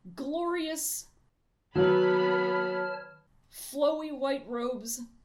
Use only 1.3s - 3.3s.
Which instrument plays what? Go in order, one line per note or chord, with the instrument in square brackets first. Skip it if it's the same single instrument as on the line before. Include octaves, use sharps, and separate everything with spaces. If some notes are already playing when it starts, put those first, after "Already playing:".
[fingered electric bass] D#3 [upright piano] F#3 [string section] B3 B5 [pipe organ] C#5 A5 F6